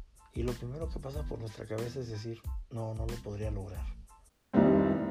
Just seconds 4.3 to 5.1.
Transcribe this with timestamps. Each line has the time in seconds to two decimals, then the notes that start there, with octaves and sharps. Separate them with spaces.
4.53 F1 C2 D#3 G3 C4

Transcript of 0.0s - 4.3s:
y lo primero que pasa por nuestra cabeza es decir, no, no lo podría lograr,